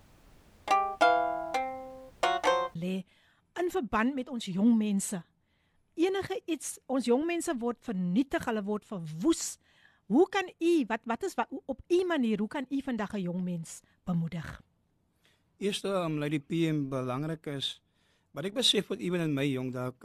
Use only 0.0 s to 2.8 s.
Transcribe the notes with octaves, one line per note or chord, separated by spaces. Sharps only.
G#3 G4
E3 F5
C4
F#3 F4 F#4
F3 F#3 C5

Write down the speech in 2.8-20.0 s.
lê in verband met ons jong mense. Enige iets ons jong mense word vernietig, hulle word verwoes. Hoe kan u wat wat is wat op u manier hoe kan u vandag 'n jong mens bemoedig? Eerste um, Lady PM belangrik is wat ek besef wat ewen in my jong dalk